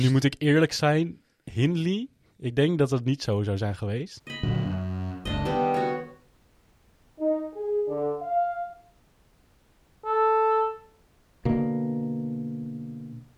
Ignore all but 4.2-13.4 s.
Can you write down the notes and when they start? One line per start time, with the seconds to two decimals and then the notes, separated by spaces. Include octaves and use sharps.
4.27 D#5 B5
4.43 A#2 D3 F#3
4.65 F#2
5.25 F#1 C#2 D4 D#5
5.45 D#3 G3 B3 G4
5.74 F#4 C#5
7.19 D#4
7.53 G#4
7.88 D3
8.21 F5
10.05 A4
11.45 B2 D3 A#3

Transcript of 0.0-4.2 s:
nu moet ik eerlijk zijn. Hindley, ik denk dat het niet zo zou zijn geweest.